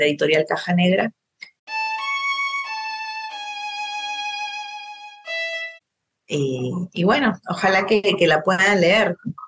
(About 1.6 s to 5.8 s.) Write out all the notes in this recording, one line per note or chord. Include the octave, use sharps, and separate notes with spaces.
A5
C#6
A5
G#5
E5